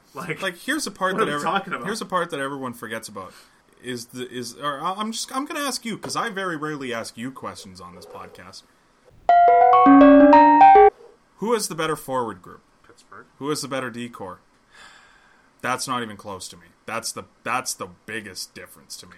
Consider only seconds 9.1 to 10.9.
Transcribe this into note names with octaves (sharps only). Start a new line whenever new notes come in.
F5
B4
F#5
C#6
C#4
D5
D4
A#5
G5
G#4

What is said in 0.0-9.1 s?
Like- like here's a part that every- talking about? here's a part that everyone forgets about is the is or I'm just I'm going to ask you cuz I very rarely ask you questions on this podcast.